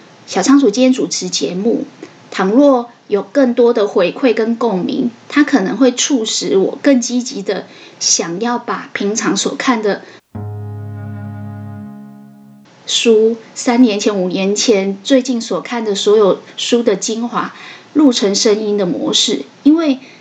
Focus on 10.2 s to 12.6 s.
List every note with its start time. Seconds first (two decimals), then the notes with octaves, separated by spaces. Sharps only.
10.35 G#2 C#3 G#3